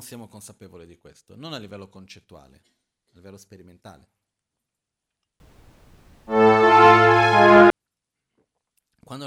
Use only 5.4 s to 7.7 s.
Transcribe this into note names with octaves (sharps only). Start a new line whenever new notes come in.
A2 A4
F4 A4
G#5
G#3 F4